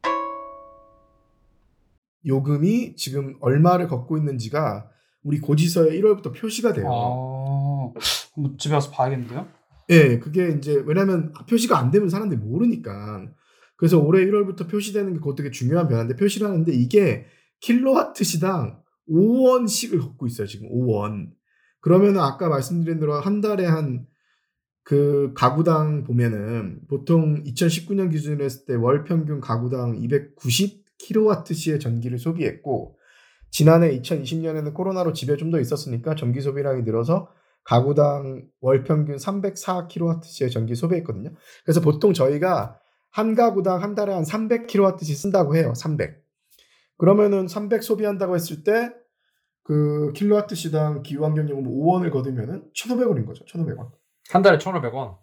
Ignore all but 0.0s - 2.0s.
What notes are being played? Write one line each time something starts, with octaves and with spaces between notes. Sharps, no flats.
D4 E4 C5 C#5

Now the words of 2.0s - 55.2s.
요금이 지금 얼마를 걷고 있는지가 우리 고지서에 1월부터 표시가 돼요. 어, 한번 집에 와서 봐야겠는데요? 예, 그게 이제 왜냐면 표시가 안 되면 사람들이 모르니까. 그래서 올해 1월부터 표시되는 게 그것 되게 중요한 변화인데 표시를 하는데 이게 킬로와트 시당 5원씩을 걷고 있어요, 지금 5원. 그러면은 아까 말씀드린 대로 한 달에 한 그 가구당 보면은 보통 2019년 기준으로 했을 때 월 평균 가구당 290kWh의 전기를 소비했고 지난해 2020년에는 코로나로 집에 좀 더 있었으니까 전기 소비량이 늘어서 가구당 월 평균 304kWh의 전기 소비했거든요. 그래서 보통 저희가 한 가구당 한 달에 한 300kWh씩 쓴다고 해요. 300. 그러면은 300 소비한다고 했을 때 그 킬로와트 시당 기후환경요금 5원을 거두면은 1,500원인 거죠. 1,500원. 한 달에 1,500원.